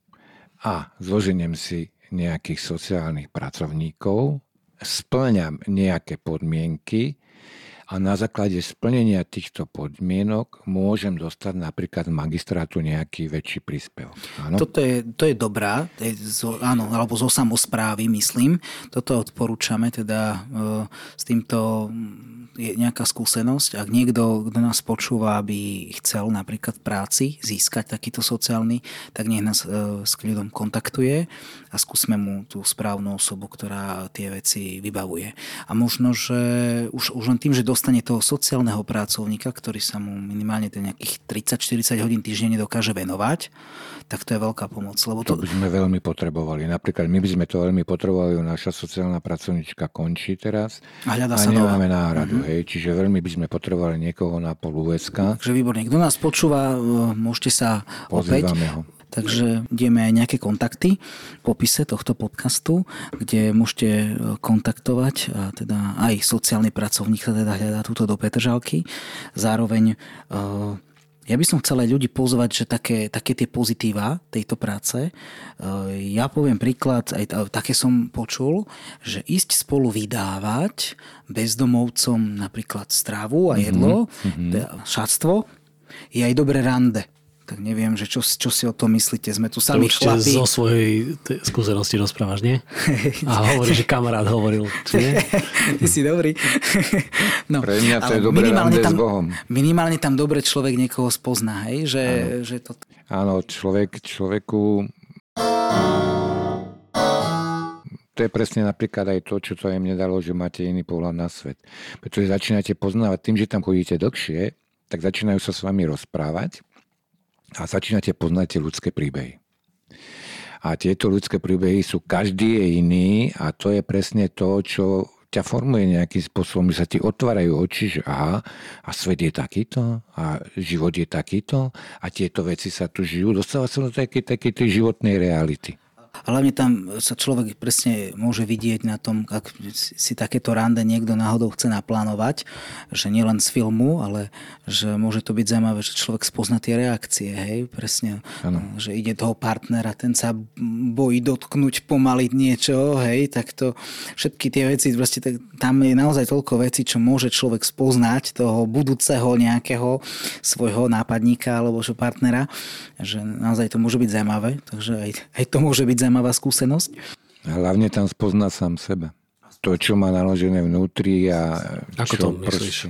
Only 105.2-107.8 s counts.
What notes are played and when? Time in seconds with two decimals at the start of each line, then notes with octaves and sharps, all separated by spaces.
105.37 A#3 E4 A4 A#4 C5
105.70 B1 G2 D#3 A3 F4
106.95 D3 A3 C4 D#4 B4 C#5
107.20 E3 G#4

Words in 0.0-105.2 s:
a zloženiem si nejakých sociálnych pracovníkov, splňam nejaké podmienky a na základe splnenia týchto podmienok môžem dostať napríklad magistrátu nejaký väčší príspevok. Áno? Toto je, to je dobrá, to je zo, áno, alebo zo samozprávy, myslím. Toto odporúčame, teda e, s týmto je nejaká skúsenosť. Ak niekto, kto nás počúva, aby chcel napríklad v práci získať takýto sociálny, tak nech nás e, s kľudom kontaktuje a skúsme mu tú správnu osobu, ktorá tie veci vybavuje. A možno, že už, už len tým, že dostane toho sociálneho pracovníka, ktorý sa mu minimálne ten nejakých 30-40 hodín týždenne dokáže venovať, tak to je veľká pomoc. Lebo to... to by sme veľmi potrebovali. Napríklad my by sme to veľmi potrebovali, naša sociálna pracovníčka končí teraz a, a sa nemáme nová. náhradu. Mm-hmm. Hej, čiže veľmi by sme potrebovali niekoho na polúveska. Takže výborne. Kto nás počúva, e, môžete sa Pozývame opäť ho Takže ideme aj nejaké kontakty v popise tohto podcastu, kde môžete e, kontaktovať a teda aj sociálny pracovník sa teda hľadá túto do Petržalky. Zároveň e, ja by som chcel aj ľudí pozvať, že také, také tie pozitíva tejto práce. E, ja poviem príklad, aj také som počul, že ísť spolu vydávať bezdomovcom napríklad stravu a jedlo, mm-hmm. šatstvo, je aj dobré rande tak neviem, že čo, čo si o tom myslíte. Sme tu sami to chlapi. zo svojej skúsenosti rozprávaš, nie? A hovorí, že kamarát hovoril, či nie? Ty si dobrý. no, Pre mňa to je dobré minimálne tam, s Bohom. Minimálne tam dobre človek niekoho spozná, hej? Že, Áno. že to... Áno, človek, človeku